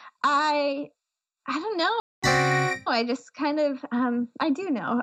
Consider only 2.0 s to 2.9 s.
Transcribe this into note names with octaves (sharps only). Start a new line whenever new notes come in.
C#3 C4 F#4 D5 B5 A#6 D7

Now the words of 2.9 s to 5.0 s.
I just kind of um, I do know.